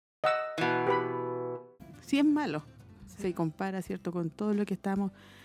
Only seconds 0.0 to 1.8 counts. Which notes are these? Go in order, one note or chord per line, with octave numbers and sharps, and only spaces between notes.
D#5 F#5 E6
B2 E3
G4 B4 B5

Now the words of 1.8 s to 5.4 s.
sí es malo. Se compara, ¿cierto?, con todo lo que estamos